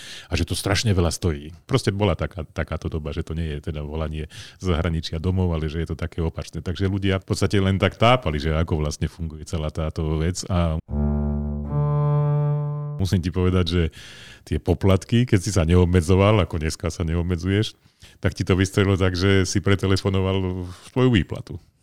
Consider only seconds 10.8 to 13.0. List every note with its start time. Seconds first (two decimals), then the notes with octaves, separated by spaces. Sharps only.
10.90 D2
11.67 D3